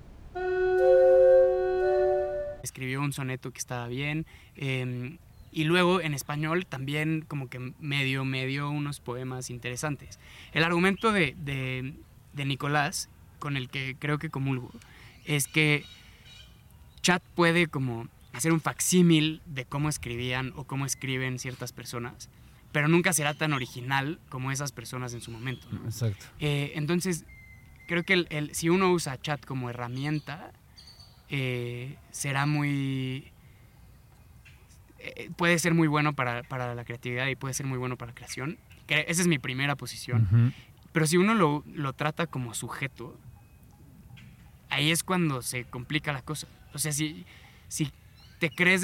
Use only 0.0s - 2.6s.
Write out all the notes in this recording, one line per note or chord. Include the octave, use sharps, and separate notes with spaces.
F#4
C5
F#4
D5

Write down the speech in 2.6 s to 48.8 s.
escribió un soneto que estaba bien. eh, y luego en español también como que medio, medio unos poemas interesantes. El argumento de, de, de Nicolás, con el que creo que comulgo, es que Chat puede como hacer un facsímil de cómo escribían o cómo escriben ciertas personas, pero nunca será tan original como esas personas en su momento. ¿no? Exacto. Eh, entonces, creo que el- el- si uno usa chat como herramienta, eh, será muy... eh, puede ser muy bueno para, para la creatividad y puede ser muy bueno para la creación. Que esa es mi primera posición. Pero si uno lo, lo trata como sujeto, ahí es cuando se complica la cosa. O sea, si, si te crees